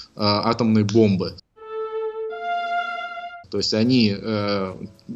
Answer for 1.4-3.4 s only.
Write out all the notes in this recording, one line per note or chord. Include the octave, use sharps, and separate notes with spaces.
A4
F5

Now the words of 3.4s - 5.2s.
То есть они э,